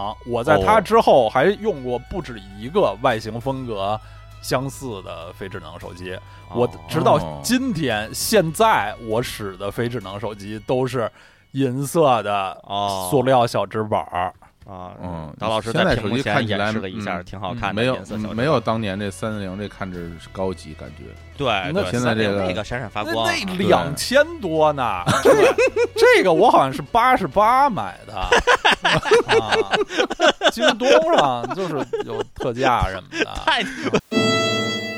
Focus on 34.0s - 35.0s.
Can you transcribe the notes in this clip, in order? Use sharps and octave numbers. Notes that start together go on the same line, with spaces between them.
G#1 A#2 A3 E5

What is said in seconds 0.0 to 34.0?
我在它之后还用过不止一个外形风格相似的非智能手机。我哦直到今天，现在我使的非智能手机都是银色的哦塑料小直板儿。啊，嗯，刀老师现在手屏幕前机看起来演示了一下，嗯挺好看的，没有颜色没有当年这三零这看着高级感觉，对，那现在这个那个闪闪发那光啊，那两千多呢，这个我好像是八十八买的，啊，京东上就是有特价什么的，太，